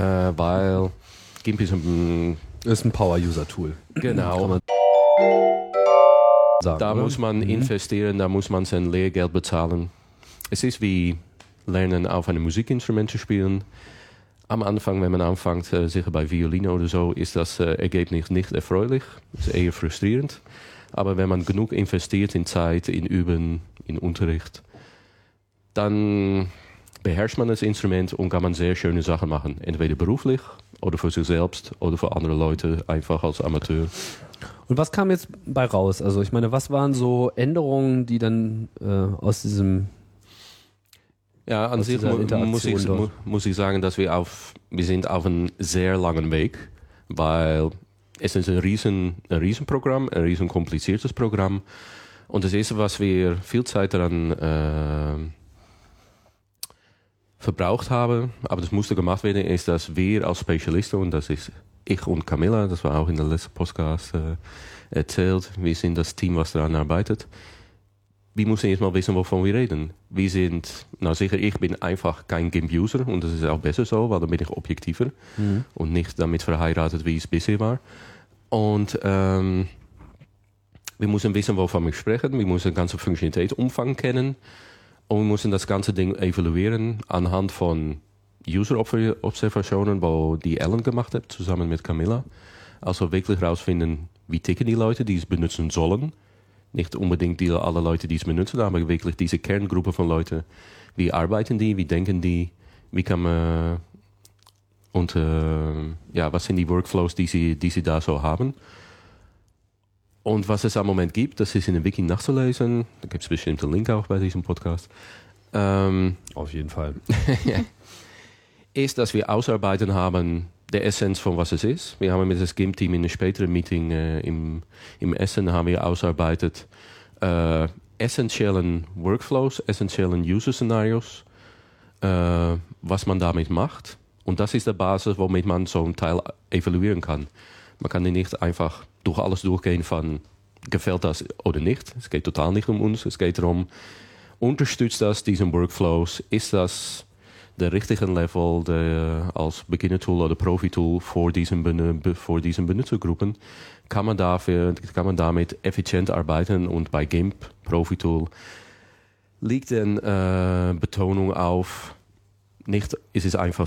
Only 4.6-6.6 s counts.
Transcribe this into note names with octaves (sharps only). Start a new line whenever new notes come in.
B4 D5 F5 F#5 A#5
D5 A5
G3 F4 G4 A#4 E5
F#5
G4 B4 D5 E6
C#5 D5 F5 A5 C6 D6